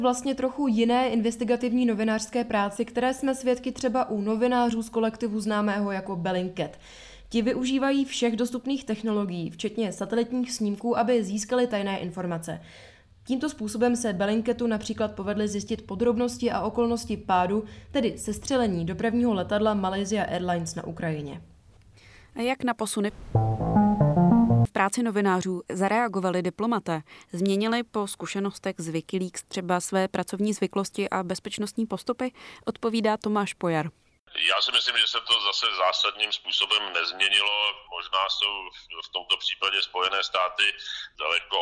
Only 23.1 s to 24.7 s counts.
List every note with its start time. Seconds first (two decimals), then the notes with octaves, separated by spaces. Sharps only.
23.35 A2
23.60 A1
23.76 G#3
24.00 D3
24.16 F3
24.31 A#3
24.50 A#2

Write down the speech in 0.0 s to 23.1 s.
vlastně trochu jiné investigativní novinářské práci, které jsme svědky třeba u novinářů z kolektivu známého jako Bellingcat. Ti využívají všech dostupných technologií, včetně satelitních snímků, aby získali tajné informace. Tímto způsobem se Bellingcatu například povedly zjistit podrobnosti a okolnosti pádu, tedy sestřelení dopravního letadla Malaysia Airlines na Ukrajině. Jak na posuny